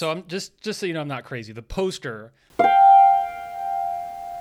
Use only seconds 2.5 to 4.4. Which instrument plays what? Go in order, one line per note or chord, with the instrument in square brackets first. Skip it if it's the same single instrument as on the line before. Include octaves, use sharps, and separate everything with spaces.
[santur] F5 G5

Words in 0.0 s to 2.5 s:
So I'm just just so you know I'm not crazy. The poster